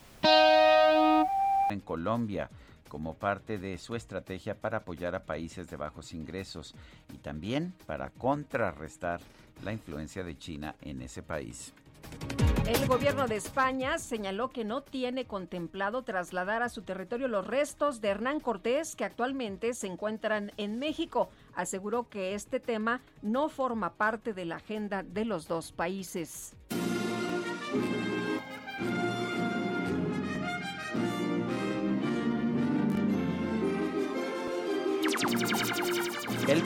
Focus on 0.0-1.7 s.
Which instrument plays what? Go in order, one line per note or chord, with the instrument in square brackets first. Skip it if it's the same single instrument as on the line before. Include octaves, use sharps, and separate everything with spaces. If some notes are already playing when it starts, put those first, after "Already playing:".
[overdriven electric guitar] D#4 [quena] F#5
[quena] F#5
G5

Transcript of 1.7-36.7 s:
en Colombia como parte de su estrategia para apoyar a países de bajos ingresos y también para contrarrestar la influencia de China en ese país. El gobierno de España señaló que no tiene contemplado trasladar a su territorio los restos de Hernán Cortés que actualmente se encuentran en México. Aseguró que este tema no forma parte de la agenda de los dos países. El